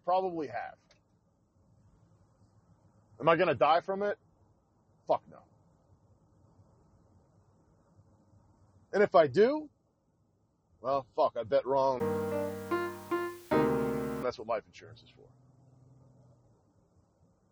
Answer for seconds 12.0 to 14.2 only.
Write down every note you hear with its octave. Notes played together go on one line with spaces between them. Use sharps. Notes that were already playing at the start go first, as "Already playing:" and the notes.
Already playing: G2 D#3 A#3
D4
F4
F4
D2 C3 D#3 A#3 D#4